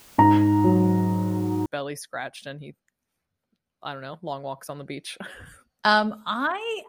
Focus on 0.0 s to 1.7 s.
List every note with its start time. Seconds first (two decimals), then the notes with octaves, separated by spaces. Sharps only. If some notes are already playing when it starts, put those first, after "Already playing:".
0.18 G#2 A#5
0.64 F#3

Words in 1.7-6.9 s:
belly scratched and he I don't know, long walks on the beach? um, I